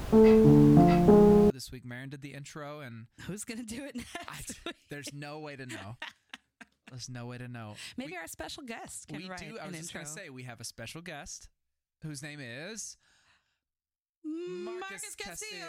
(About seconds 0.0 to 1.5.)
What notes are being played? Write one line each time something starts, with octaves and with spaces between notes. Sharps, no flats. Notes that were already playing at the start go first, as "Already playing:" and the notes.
A3
D3
F3
G#3